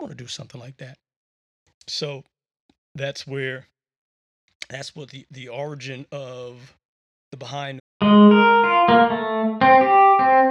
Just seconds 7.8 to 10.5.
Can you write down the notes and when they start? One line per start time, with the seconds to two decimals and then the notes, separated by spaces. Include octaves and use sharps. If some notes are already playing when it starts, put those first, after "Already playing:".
8.02 G#3
8.31 A#4
8.64 F4
8.88 A#3
9.10 A3
9.61 C4
9.81 G4
10.19 C4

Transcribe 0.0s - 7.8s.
want to do something like that. So that's where that's what the the origin of the behind